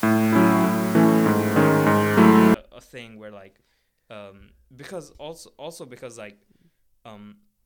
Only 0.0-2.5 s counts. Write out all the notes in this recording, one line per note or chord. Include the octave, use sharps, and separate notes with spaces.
A2
F#3 C#4 E4
A2
E3 A3 C#4
G#2
D#3 G#3 C#4
G#2
F#3 A3 E4